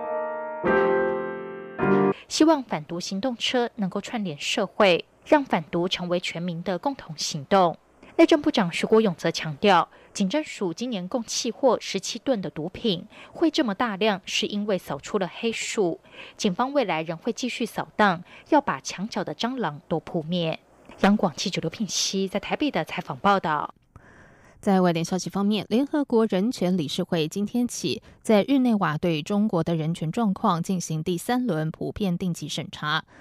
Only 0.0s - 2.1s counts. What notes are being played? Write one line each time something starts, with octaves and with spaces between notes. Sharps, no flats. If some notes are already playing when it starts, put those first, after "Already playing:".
Already playing: A#3 D#4 A4
F3 A3 C4 G4
D3 G3 A#3 F4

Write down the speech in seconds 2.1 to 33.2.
希望反毒行动车能够串联社会，让反毒成为全民的共同行动。内政部长徐国勇则强调。警政署今年共弃获十七吨的毒品，会这么大量，是因为扫出了黑数。警方未来仍会继续扫荡，要把墙角的蟑螂都扑灭。央广记者刘品熙在台北的采访报道。在外电消息方面，联合国人权理事会今天起在日内瓦对中国的人权状况进行第三轮普遍定期审查。